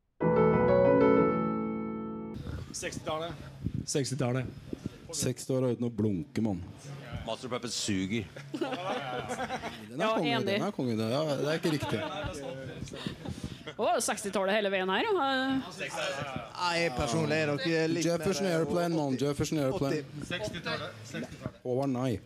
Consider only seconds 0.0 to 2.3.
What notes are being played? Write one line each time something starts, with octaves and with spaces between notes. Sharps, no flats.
E1 E2 E3 A3 B4
A4
B1 B2 B3 B4
C#5
F#2 C#3 A3 B4
A4
E3 A3 A4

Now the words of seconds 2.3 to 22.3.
60-tallet. 60-tallet. 60 år uten å blunke, mann. Master Puppet suger. Den er Ja, konge. Den er konge. Ja, det er ikke riktig. Å, 60-tallet hele veien her, ja. Nei, personlig er dere litt Jefferson eh, Airplane, mann. Jefferson Airplane. 80. Over nei.